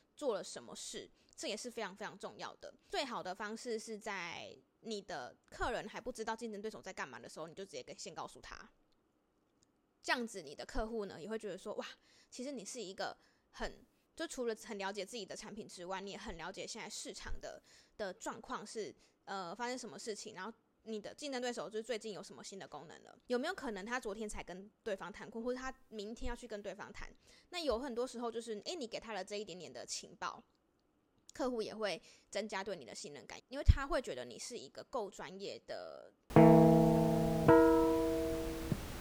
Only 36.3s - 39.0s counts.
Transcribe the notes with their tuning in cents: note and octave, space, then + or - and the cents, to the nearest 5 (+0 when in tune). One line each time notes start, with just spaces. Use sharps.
E3 -30 A3 +40
E4 -15 A#4 +25 A#5 -35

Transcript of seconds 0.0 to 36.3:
做了什么事，这也是非常非常重要的。最好的方式是在你的客人还不知道竞争对手在干嘛的时候，你就直接跟先告诉他，这样子你的客户呢也会觉得说，哇，其实你是一个很。就除了很了解自己的产品之外，你也很了解现在市场的的状况是呃发生什么事情，然后你的竞争对手就是最近有什么新的功能了，有没有可能他昨天才跟对方谈过，或者他明天要去跟对方谈？那有很多时候就是，诶，你给他了这一点点的情报，客户也会增加对你的信任感，因为他会觉得你是一个够专业的